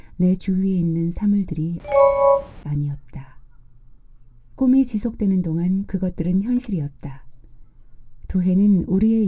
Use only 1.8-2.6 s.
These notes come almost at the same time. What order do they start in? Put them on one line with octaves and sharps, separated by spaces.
D5 G#5 C#5 C#6 B5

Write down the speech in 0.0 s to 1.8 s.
내 주위에 있는 사물들이